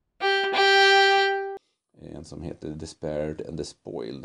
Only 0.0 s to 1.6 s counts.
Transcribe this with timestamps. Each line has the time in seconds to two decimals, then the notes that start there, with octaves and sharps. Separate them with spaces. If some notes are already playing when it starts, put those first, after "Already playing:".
0.22 G4
0.54 G4